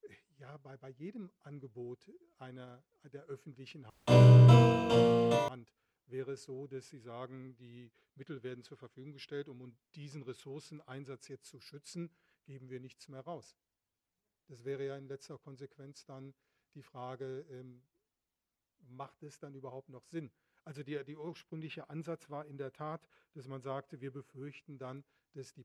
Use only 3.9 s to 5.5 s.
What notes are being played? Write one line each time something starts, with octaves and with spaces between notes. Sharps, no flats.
B1 B2 G3 B3 D4
F#2 E3 A#3 E4
A#1 A#2 A#3 C#4
C#3 D4